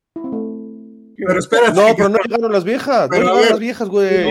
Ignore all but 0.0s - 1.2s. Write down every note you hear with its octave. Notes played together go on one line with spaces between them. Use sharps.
E4
C4
A3